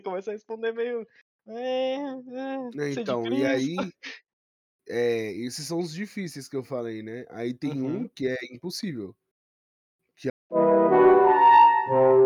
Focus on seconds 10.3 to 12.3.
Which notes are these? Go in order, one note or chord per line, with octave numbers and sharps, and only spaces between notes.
E3 G3 A#3 E4 B4 D#5
D4 F#4 G4 B4
A5 A#5
C3